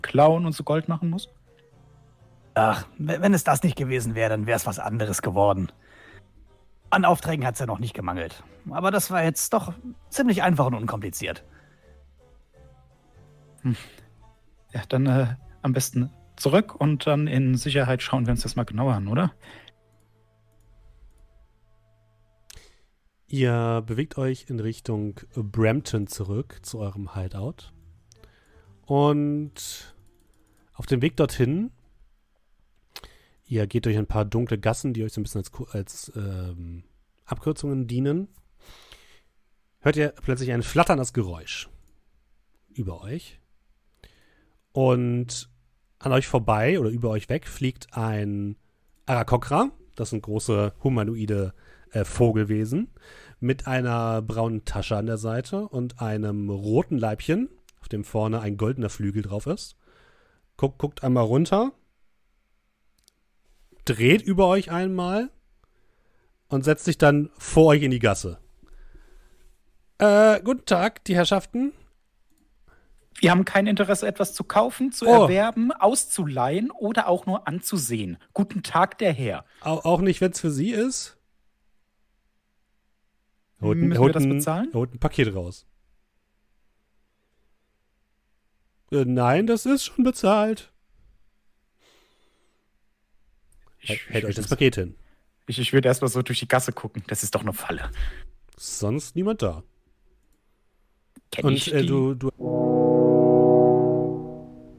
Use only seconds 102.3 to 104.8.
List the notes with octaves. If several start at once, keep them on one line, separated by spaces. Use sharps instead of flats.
B2 D#3